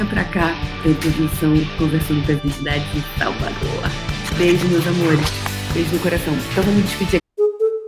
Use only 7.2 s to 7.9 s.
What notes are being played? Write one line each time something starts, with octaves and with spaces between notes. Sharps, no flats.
G#4
A4